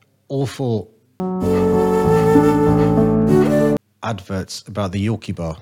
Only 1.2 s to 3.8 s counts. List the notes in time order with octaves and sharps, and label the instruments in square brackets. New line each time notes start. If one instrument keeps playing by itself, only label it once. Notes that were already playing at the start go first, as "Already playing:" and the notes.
Already playing: [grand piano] F#3
[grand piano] F#1 [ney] A4
[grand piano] F#3
A1
D4
A1
A3
[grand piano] D3 [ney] F#4
[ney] B4
D5
[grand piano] A4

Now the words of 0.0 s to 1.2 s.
awful